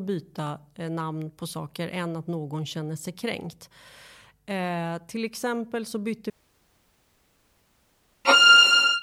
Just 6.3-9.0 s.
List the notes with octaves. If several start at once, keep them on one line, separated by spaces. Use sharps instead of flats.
F6